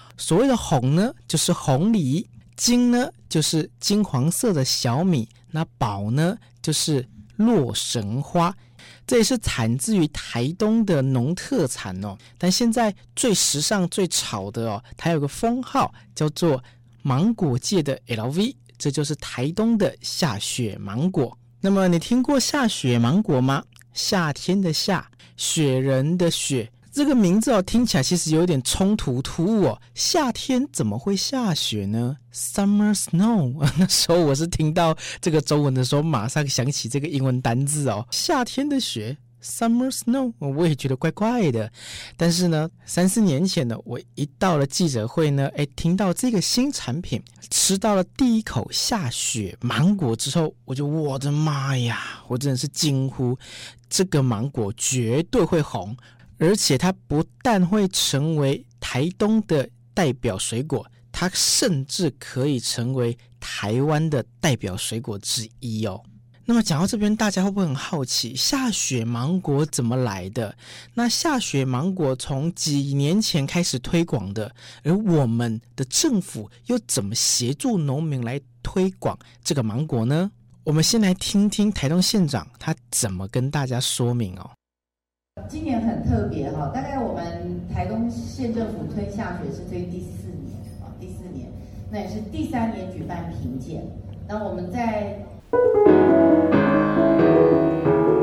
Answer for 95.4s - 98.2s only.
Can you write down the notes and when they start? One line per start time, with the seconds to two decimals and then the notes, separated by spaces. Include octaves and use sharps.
95.53 B4
95.64 A4
95.74 G#4
95.86 F#2 E3 G#3 B3 D#4 F#4
96.08 C#4 E4
96.30 D#4
96.52 G#1 G#2 D#3 C#4
96.67 C#4
96.74 D#4
96.96 C#4 E4
97.18 E2 D#3 F#3 B3 E4 G#4
97.35 G#4 B4
97.51 C#4 E4
97.85 D#2 C#3 E3 E4 G#4
98.06 F#4 A4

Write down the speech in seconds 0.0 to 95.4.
所谓的红呢，就是红梨。金呢，就是金黄色的小米；那宝呢，就是洛神花。这也是产自于台东的农特产哦。但现在最时尚、最潮的哦，它有个封号叫做 芒果界的 LV，这就是台东的下雪芒果。那么你听过下雪芒果吗？夏天的夏，雪人的雪。这个名字哦，听起来其实有点冲突突兀哦。夏天怎么会下雪呢？Summer snow。那时候我是听到这个中文的时候，马上想起这个英文单字哦。夏天的雪，Summer snow，我也觉得怪怪的。但是呢，三四年前呢，我一到了记者会呢，诶，听到这个新产品，吃到了第一口下雪芒果之后，我就我的妈呀，我真的是惊呼，这个芒果绝对会红。而且它不但会成为台东的代表水果，它甚至可以成为台湾的代表水果之一哦。那么讲到这边，大家会不会很好奇下雪芒果怎么来的？那下雪芒果从几年前开始推广的，而我们的政府又怎么协助农民来推广这个芒果呢？我们先来听听台东县长他怎么跟大家说明哦。今年很特别哈，大概我们台东县政府推下雪是推第四年啊，第四年，那也是第三年举办评鉴。那我们在